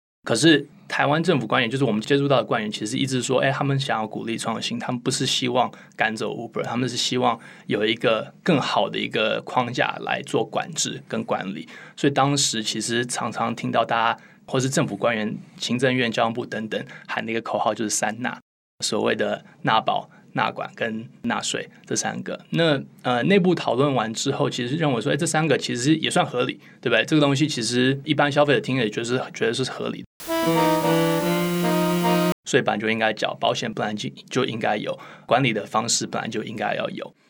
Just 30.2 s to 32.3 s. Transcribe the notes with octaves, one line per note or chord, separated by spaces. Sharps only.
E4
E3
A#3 D#4
E3 A#3 D4
F3
A#3 D#4
A#3 D#4